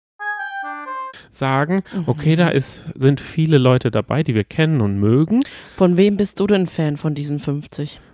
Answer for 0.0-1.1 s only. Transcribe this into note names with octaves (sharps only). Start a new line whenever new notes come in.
G#5
G5
D4
C5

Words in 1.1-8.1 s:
sagen, Mhm. okay, da ist, sind viele Leute dabei, die wir kennen und mögen. Von wem bist du denn Fan von diesen 50?